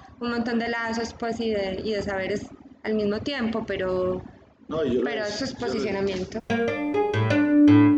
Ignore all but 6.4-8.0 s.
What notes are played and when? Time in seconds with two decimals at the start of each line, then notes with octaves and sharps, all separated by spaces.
6.50 A#3
6.68 D4
6.94 G#4
7.14 A2
7.30 D4
7.68 A2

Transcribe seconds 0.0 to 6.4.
un montón de lazos pues y de, y de saberes al mismo tiempo, pero No, yo Pero eso es yo posicionamiento.